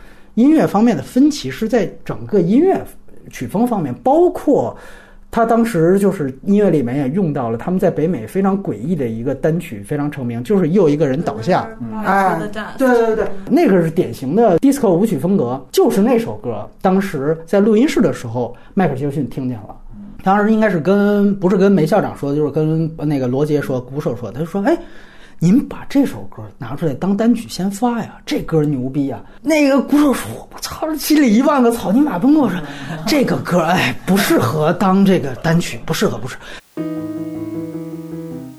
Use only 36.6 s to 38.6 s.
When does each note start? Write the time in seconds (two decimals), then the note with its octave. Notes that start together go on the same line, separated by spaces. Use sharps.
36.77 E3 D#4
36.97 A2
37.16 E3
37.35 A2
37.54 E3
37.73 E3
37.92 E3
38.11 E3
38.31 C3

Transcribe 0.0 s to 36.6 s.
音乐方面的分歧是在整个音乐曲风方面，包括。他当时就是音乐里面也用到了，他们在北美非常诡异的一个单曲，非常成名，就是又一个人倒下，哎，对对对，那个是典型的 disco 舞曲风格，就是那首歌，当时在录音室的时候，迈克尔杰克逊听见了，当时应该是跟不是跟梅校长说，就是跟那个罗杰说，鼓手说，他就说，哎。您把这首歌拿出来当单曲先发呀，这歌牛逼啊！那个鼓手说：“我操，心里一万个草泥马崩。”我说：“这个歌哎，不适合当这个单曲，不适合，不适合。”